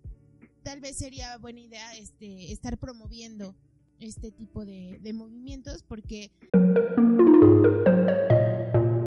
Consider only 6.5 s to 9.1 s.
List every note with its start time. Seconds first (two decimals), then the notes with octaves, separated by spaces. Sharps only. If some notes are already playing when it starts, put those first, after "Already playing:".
6.54 F#3 A#4
6.76 A#4
6.97 A#3
7.19 F4
7.27 D#4
7.34 F4
7.42 G#2 G#4
7.64 A#4
7.86 F#3 C5
8.08 C#5
8.30 A#2 D#5
8.74 A#2